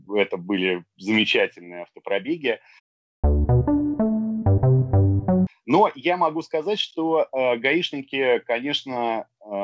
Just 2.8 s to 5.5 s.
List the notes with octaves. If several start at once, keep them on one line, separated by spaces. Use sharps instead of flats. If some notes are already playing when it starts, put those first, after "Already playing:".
D2
B2
D4
A3
G2
C3
G2
F#3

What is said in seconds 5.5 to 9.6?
Но я могу сказать, что гаишники, конечно,